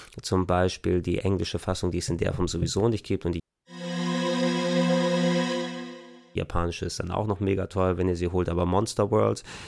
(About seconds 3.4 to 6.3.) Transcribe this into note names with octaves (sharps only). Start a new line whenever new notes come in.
F3 B3 C5 B5 G#6 A#6